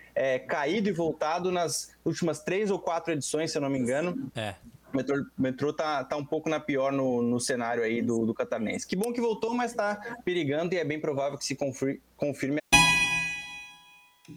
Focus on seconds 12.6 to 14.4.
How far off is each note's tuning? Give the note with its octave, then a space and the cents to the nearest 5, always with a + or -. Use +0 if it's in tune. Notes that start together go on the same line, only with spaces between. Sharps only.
G#5 -5 B5 +0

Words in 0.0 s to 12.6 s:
é, caído e voltado nas últimas três ou quatro edições, se eu não me engano. É. O metrô, metrô tá, tá um pouco na pior no, no cenário aí do, do catarinense. Que bom que voltou, mas tá perigando e é bem provável que se confirme, confirme